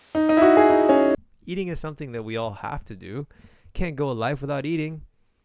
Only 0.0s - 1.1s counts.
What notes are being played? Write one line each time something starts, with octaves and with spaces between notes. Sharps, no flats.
D#4
D#4
E4
F#4
G#4
D#4
C#4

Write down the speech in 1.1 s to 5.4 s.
eating is something that we all have to do. Can't go a life without eating.